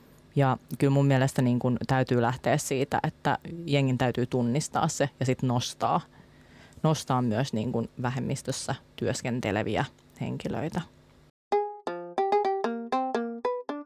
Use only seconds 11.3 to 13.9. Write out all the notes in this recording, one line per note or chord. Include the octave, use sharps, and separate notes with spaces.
G#4
F3
G4
G#4
G4
A#3
C4
A#3
B4
D4